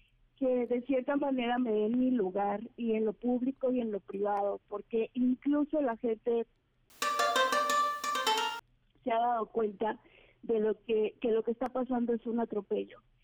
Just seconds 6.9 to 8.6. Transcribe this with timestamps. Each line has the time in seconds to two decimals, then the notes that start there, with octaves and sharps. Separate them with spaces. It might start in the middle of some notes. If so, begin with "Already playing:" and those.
7.02 D5
7.19 D5 F5
7.36 C5 E5
7.52 D5
7.69 D5
8.04 D5
8.15 C5
8.27 A4
8.37 A#4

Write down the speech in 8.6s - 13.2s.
se ha dado cuenta de lo que, que lo que está pasando es un atropello